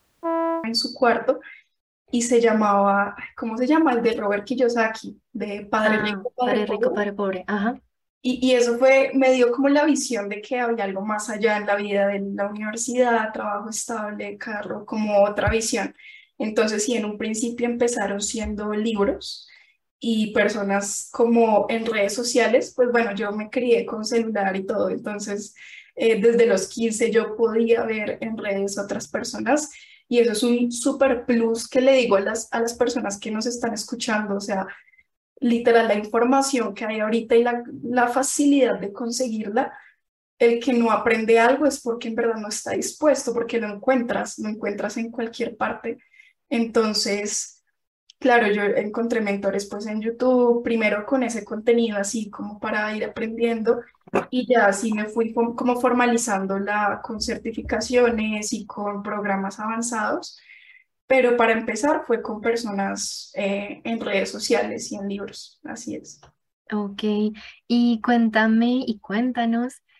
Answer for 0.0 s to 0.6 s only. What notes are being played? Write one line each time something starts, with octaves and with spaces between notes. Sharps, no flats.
E4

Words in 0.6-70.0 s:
en su cuarto y se llamaba, ¿cómo se llama? El de Robert Kiyosaki, de Padre ah, Rico, Padre, Rico, Padre Pobre. Ajá. Y, eso fue, me dio como la visión de que había algo más allá en la vida de la universidad, trabajo estable, carro, como otra visión. Entonces, sí, en un principio empezaron siendo libros y personas como en redes sociales, pues bueno, yo me crié con celular y todo, entonces eh, desde los 15 yo podía ver en redes otras personas. Y eso es un super plus que le digo a las, a las personas que nos están escuchando, o sea, literal, la información que hay ahorita y la, la facilidad de conseguirla, el que no aprende algo es porque en verdad no está dispuesto, porque lo encuentras, lo encuentras en cualquier parte. Entonces, Claro, yo encontré mentores pues en YouTube, primero con ese contenido así como para ir aprendiendo y ya así me fui como formalizando la, con certificaciones y con programas avanzados, pero para empezar fue con personas eh, en redes sociales y en libros, así es. Ok, y cuéntame y cuéntanos